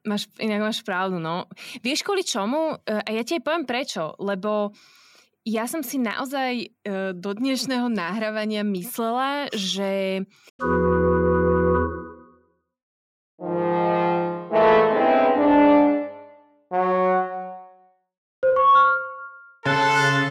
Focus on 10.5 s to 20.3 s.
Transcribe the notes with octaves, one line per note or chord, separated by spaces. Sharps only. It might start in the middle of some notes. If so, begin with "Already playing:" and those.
E2 F3 E4 F#4 G#4 B4
G#2 D#3 F3
A#2 E3 G#3 A3
G2 C#3 G#3 B3 C4 E4
G#2 D4
F#3
C5
C#6
F6
C#3 A4 A5 C6 F#6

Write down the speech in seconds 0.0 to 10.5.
Máš, inak máš pravdu, no. Vieš kvôli čomu? E, a ja ti aj poviem prečo. Lebo ja som si naozaj e, do dnešného nahrávania myslela, že